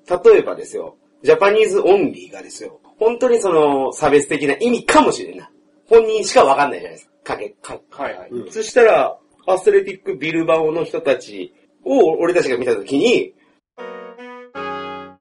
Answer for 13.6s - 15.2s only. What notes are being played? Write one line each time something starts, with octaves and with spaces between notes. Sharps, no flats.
F#3 A#3 B3 A#4 C#5 D#5
B3
F#2 D#3 C#4 G#4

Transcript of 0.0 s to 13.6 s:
例えばですよ、 Japanese Only がですよ、本当にその差別的な意味かもしれんない。本人しかわかんないじゃないですか。かけ、か、はいはい。うんそしたら、アスレティックビルバオの人たちを俺たちが見たときに、